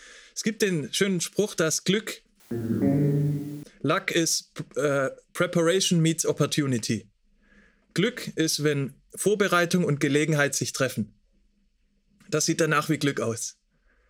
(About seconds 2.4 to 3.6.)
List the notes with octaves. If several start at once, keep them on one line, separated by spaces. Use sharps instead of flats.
A#2
A2
G2
C#3
D3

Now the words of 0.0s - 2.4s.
Es gibt den schönen Spruch, dass Glück,